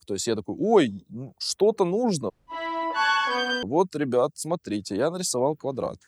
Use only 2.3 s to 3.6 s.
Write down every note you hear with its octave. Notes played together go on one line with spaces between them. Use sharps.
E4 B5
A5 C#6 F#6 G#6
B3 G6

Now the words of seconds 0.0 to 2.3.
То есть я такой, ой, ну, что-то нужно.